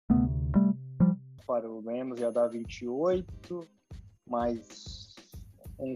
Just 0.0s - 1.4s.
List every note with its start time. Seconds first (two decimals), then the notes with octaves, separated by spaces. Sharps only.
0.10 D2 C3 A3 B3
0.55 G3 A3
1.00 F3 G3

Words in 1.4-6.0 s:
para o Rams já dá 28, mais um